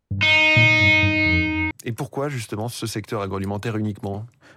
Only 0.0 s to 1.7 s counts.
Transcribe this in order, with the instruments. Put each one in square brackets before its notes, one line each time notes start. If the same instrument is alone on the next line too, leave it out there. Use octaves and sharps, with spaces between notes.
[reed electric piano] G2
[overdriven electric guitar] D#4
[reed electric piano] A#2
G2
G2
F2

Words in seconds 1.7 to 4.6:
Et pourquoi justement ce secteur agroalimentaire uniquement?